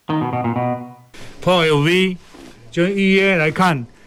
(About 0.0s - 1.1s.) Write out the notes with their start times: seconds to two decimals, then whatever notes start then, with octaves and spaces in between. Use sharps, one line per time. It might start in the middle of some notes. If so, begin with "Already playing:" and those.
0.10 D#3
0.21 B2
0.33 B2
0.44 A#2
0.56 B2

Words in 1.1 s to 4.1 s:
po LV 就预约来看，